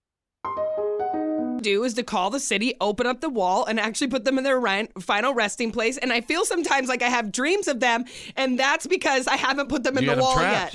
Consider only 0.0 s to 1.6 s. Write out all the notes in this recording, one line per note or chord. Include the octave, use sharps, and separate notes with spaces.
C6
D#5
G#4
F#5
D#4
B3